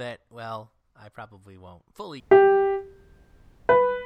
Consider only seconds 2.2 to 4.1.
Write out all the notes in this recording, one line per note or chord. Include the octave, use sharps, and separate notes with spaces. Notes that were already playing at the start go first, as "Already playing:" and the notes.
G4
B4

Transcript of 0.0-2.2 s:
that well. I probably won't fully